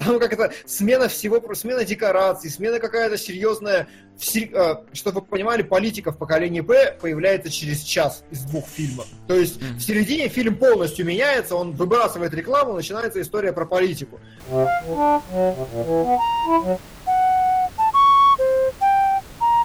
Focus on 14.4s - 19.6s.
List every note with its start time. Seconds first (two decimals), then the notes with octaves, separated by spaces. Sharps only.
14.47 C3
14.65 F5
14.82 E3
14.94 D4
15.29 F#3
15.53 C3
15.67 A#2
15.82 E3
16.02 B3
16.19 A#5
16.45 E4
16.62 F#3
17.07 F#5
17.78 A5
17.94 C#6
18.39 C5
18.81 G5
19.41 A#5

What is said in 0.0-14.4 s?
Там как это смена всего, смена декораций, смена какая-то серьезная. э, Чтобы вы понимали, политика в поколении П появляется через час из двух фильмов. То есть в середине фильм полностью меняется, он выбрасывает рекламу, начинается история про политику.